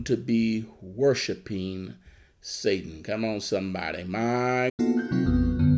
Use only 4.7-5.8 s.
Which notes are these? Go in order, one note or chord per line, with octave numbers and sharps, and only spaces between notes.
A#3 B3 D#4 F4 F#4 A4
F#6 G6
C3 F#3 C4 D#4 F4
G#1 E2 B3
F#2 D3 B3